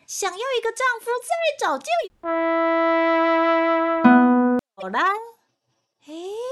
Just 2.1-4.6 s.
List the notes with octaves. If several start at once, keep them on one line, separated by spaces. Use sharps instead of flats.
E4
B3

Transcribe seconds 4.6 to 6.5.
有了。”哎，